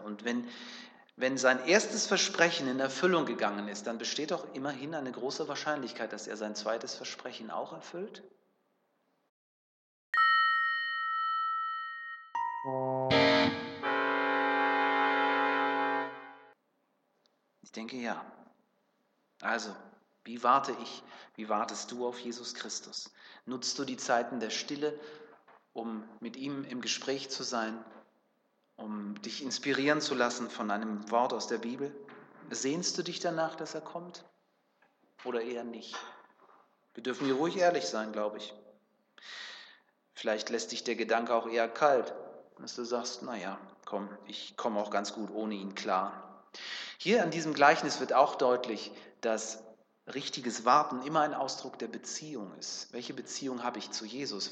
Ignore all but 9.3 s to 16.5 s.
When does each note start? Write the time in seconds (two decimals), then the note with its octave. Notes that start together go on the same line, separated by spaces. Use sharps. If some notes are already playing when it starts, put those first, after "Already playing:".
10.14 E6 A#6
12.35 A#5 B5
12.66 C3
13.11 A#3 C#4 E4 A#4 D#5 A5
13.83 C3 C#4 G4 A4 B4 C5